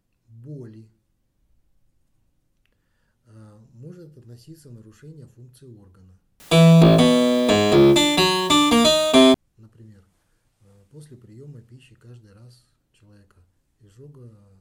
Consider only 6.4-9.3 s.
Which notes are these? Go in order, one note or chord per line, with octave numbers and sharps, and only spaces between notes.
E3
A1
B2
G#2
C#2
D4
F#3
D4
A#3
D#4
C3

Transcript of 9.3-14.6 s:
Например, а, после приема пищи каждый раз человека изжога,